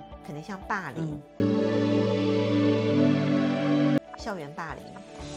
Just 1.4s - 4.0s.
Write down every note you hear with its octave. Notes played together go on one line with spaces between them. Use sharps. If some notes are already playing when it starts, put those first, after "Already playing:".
Already playing: A2 G3 D4 A4 C#5
B4 D5
B4 D5
B4 D5
D3 G3 B3 D4 C#5 E5
E5 G5